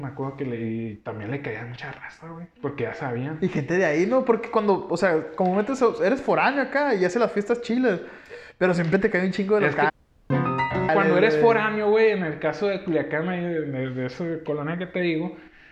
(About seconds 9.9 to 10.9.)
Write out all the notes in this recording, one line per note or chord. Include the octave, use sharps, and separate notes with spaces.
C#3 F3 B3 C5
C3 D#6
A#5 B6
C2 F#3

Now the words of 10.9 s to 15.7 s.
que cuando eres foráneo, güey, en el caso de Culiacán, ahí de, de, de esa colonia que te digo,